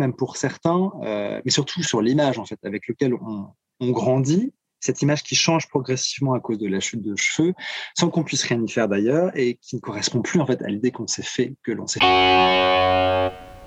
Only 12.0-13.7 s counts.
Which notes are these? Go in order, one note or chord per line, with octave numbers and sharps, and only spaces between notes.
C#4 F#4